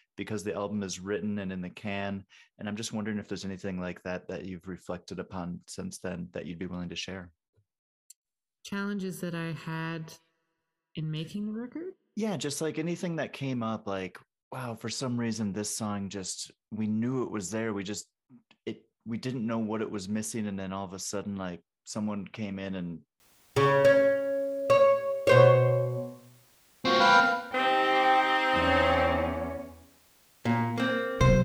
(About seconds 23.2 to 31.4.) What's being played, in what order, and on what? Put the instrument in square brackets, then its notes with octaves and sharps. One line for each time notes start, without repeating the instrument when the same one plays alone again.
[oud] C#3
C#4
C#5
B2 C5 C#5
[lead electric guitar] A#3 C4 [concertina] F4 F#4 C5
[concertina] B4 F5 G5
[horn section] C4 D#4 [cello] G4 G5
[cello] E2 C#4
[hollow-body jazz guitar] A#2
A#3 C4
[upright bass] C3 F#3 [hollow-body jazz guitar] C5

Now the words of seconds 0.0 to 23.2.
because the album is written and in the can. And I'm just wondering if there's anything like that that you've reflected upon since then that you'd be willing to share. Challenges that I had in making the record? Yeah, just like anything that came up, like, wow, for some reason, this song just, we knew it was there. We just, it, we didn't know what it was missing. And then all of a sudden, like, someone came in and